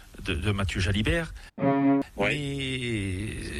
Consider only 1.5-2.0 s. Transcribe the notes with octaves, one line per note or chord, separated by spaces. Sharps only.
C#3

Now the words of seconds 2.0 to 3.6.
Mais